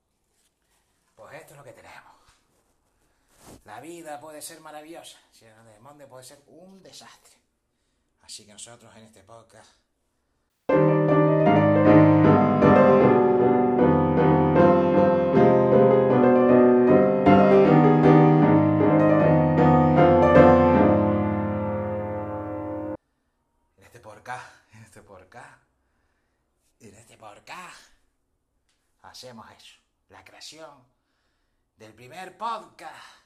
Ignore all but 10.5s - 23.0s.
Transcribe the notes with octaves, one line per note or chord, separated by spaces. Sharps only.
D#3 G3 D4 C5
D5
D#3 G3 D4 D5
D#5
D#5
G#2 D#3 G#3 D4 F5
D5
C5
G#2 D#3 G#3 D4 D#5
G2 D3 G#3 B3
G2 D3 G#3 B3 D5
C5
G4
B2 G3 B3 D4 G#4
B2 G3 B3 D4
F2 D#3 G3 B3 B4
F2 D#3 G3 B3 B4
G2 F3 C4 C5
G2 F3 C4
C3 F3 G#3
C3 F3 G#3 B4
G#4
B2 B3 D4 B4
C5
D5
B2 B3 D4 D#5
G2 D3 G3 C4 D#5
G2 D3 G3 C4 F5
D#5
G4
D#3 B3 D4 G4
G#4
D#3 B3 D4 G4
G#2 D#3 G#3 D4
G#2 D#3 G#3 D4 G#4
C5
D#5
D5
F2 D#3 B3 D#5
F2 D#3 B3
F2 D3 F3 B3 F5
D5
F2 D3 F3 B3 C5
G#2 F3 G#3 D4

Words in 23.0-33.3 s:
en este podcast, en este podcast, en este podcast, hacemos eso. La creación del primer podcast